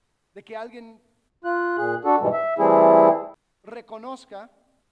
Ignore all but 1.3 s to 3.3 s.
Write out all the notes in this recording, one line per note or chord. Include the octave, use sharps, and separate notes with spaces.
F4 F#6
A#2 G#4 F#6
D4 F#4 A4
G#2 B2 E3 G3 G#3
E5
E3 G3 A3 C4 E4 G#4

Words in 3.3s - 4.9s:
reconozca